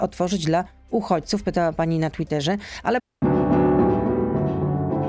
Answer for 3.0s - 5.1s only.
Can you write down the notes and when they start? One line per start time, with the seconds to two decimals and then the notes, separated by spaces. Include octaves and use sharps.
3.22 D2 C3 F#3 B3 D4
3.49 D2 C3 F#3 B3 D4
3.78 B1 A2 G3 B3
4.06 B1 A2 G3 B3
4.33 G1 F#2 D3
4.62 G1 F#2 D3
4.90 D3 A3 C4 E4